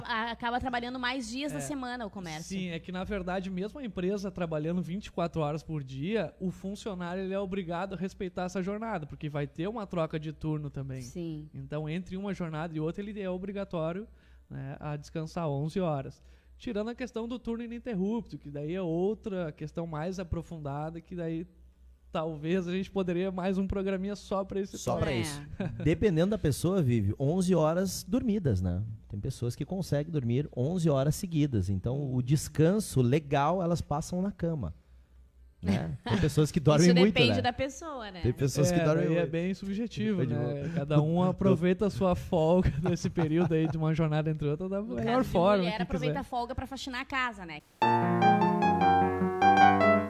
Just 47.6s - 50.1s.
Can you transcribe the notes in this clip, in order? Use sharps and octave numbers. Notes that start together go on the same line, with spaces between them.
A#2 A5
F3
G#3 G5
F3 A5
F#2 G#5
F#2 G5
F#3
F#3
G2 G5
G5
G2 F#5
G#3 E5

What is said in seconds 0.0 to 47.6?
acaba trabalhando mais dias na semana o comércio. Sim, é que na verdade, mesmo a empresa trabalhando 24 horas por dia, o funcionário ele é obrigado a respeitar essa jornada, porque vai ter uma troca de turno também. Sim. Então, entre uma jornada e outra, ele é obrigatório né, a descansar 11 horas. Tirando a questão do turno ininterrupto, que daí é outra questão mais aprofundada, que daí talvez a gente poderia mais um programinha só para esse Só tópico. pra É. isso. Dependendo da pessoa, vive 11 horas dormidas, né? Tem pessoas que conseguem dormir 11 horas seguidas. Então, o descanso legal, elas passam na cama. Né? Tem pessoas que dormem isso muito, depende né? da pessoa, né? Tem pessoas que É, dormem daí é muito. bem subjetivo, né? Cada um aproveita a sua folga nesse período aí de uma jornada entre outra da No melhor caso de forma. mulher, que aproveita quiser. a folga pra faxinar a casa, né?